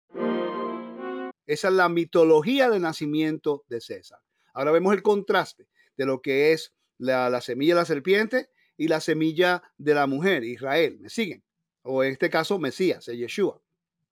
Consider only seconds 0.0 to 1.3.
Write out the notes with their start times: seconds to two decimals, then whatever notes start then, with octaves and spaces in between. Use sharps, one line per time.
0.15 F3 G3 A#3 D#4 C6
0.66 E4
0.96 C4 F#4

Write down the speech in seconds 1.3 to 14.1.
Esa es la mitología del nacimiento de César. Ahora vemos el contraste de lo que es la, semilla de la serpiente y la semilla de la mujer, Israel. ¿Me siguen? O en este caso, Mesías, Yeshua.